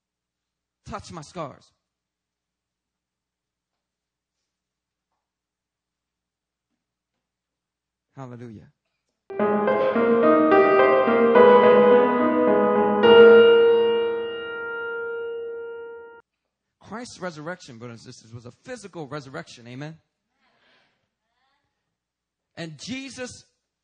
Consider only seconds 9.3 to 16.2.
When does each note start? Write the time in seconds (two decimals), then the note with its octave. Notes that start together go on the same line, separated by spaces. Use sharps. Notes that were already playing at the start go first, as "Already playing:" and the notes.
Already playing: G4
9.39 G#3
9.67 C5
9.95 A#3
10.23 D#4
10.51 G4
10.79 C5
11.07 A#3
11.35 G#3 B4
11.63 G#3
11.91 B3
12.19 D#4
12.47 G#3
12.76 G#3
13.03 A2 A#4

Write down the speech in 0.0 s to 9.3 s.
Touch my scars. Hallelujah.